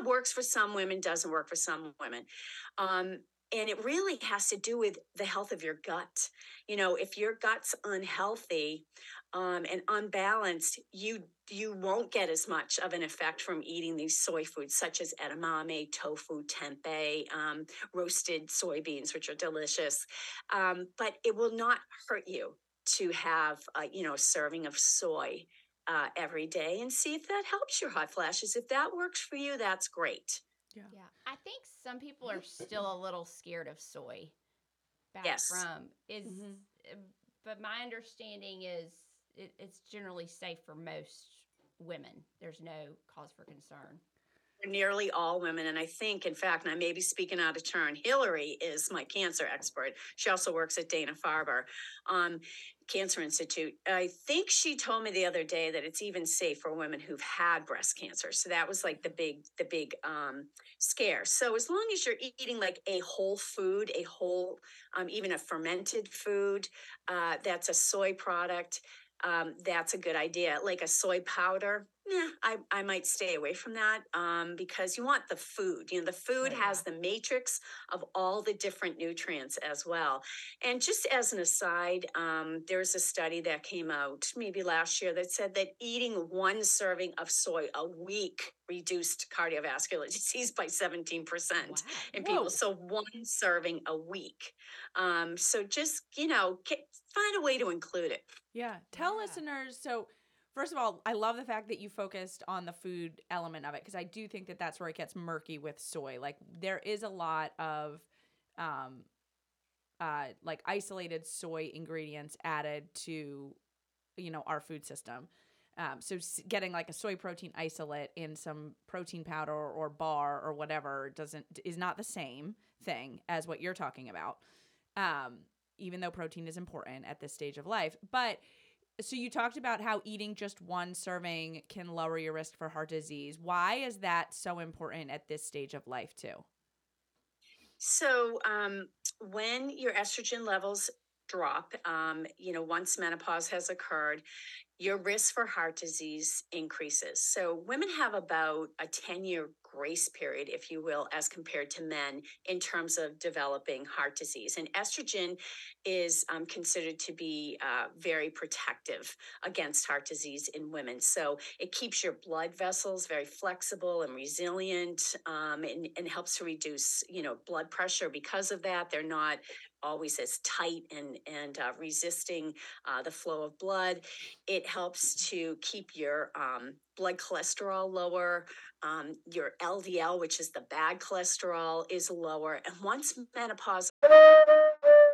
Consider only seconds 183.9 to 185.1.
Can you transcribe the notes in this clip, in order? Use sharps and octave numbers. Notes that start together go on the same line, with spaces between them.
D5
D#5
D#5
D5